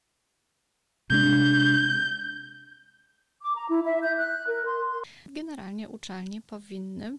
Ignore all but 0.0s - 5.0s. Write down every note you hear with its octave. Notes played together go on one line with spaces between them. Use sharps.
C3 G#3 D4 G6
D6
A#5
E4
E5
G6
F#6
A#4
C6
C6